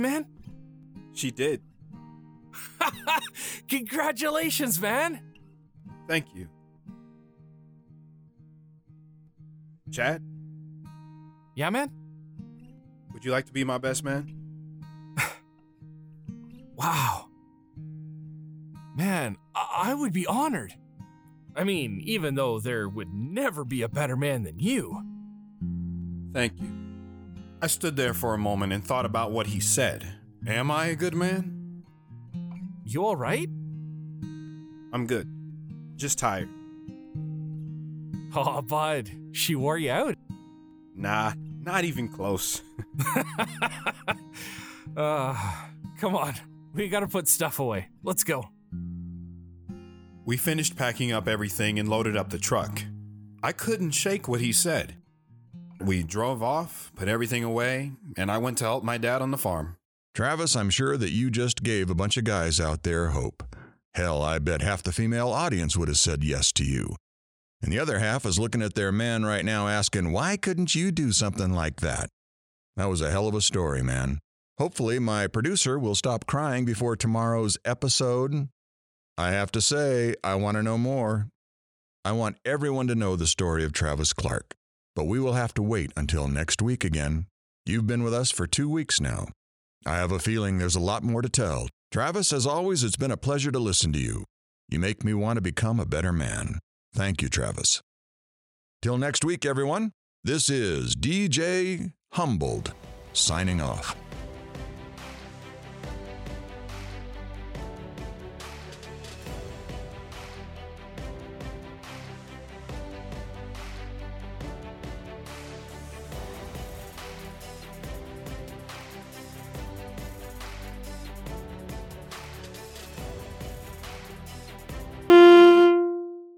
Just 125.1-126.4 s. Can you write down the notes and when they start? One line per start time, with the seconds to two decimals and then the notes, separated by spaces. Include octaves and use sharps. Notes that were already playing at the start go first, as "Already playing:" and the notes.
Already playing: F4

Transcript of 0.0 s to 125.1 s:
man? She did. Congratulations, man! Thank you. Chad? Yeah, man? Would you like to be my best man? wow. Man, I-, I would be honored. I mean, even though there would never be a better man than you. Thank you. I stood there for a moment and thought about what he said. Am I a good man? You alright? I'm good. Just tired. Oh, bud, she wore you out. Nah, not even close. uh, come on. We gotta put stuff away. Let's go. We finished packing up everything and loaded up the truck. I couldn't shake what he said. We drove off, put everything away, and I went to help my dad on the farm. Travis, I'm sure that you just gave a bunch of guys out there hope. Hell, I bet half the female audience would have said yes to you. And the other half is looking at their man right now asking, why couldn't you do something like that? That was a hell of a story, man. Hopefully, my producer will stop crying before tomorrow's episode. I have to say, I want to know more. I want everyone to know the story of Travis Clark, but we will have to wait until next week again. You've been with us for two weeks now. I have a feeling there's a lot more to tell. Travis, as always, it's been a pleasure to listen to you. You make me want to become a better man. Thank you, Travis. Till next week, everyone, this is DJ Humbled signing off.